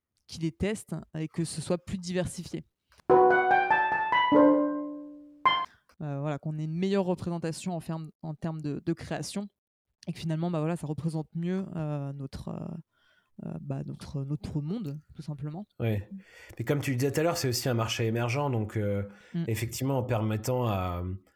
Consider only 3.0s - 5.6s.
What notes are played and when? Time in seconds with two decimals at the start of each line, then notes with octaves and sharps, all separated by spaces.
3.10 F#4 B4
3.31 F#5
3.51 G5
3.71 A5
3.92 A5
4.12 B5
4.32 D4 A4 C5
5.46 C6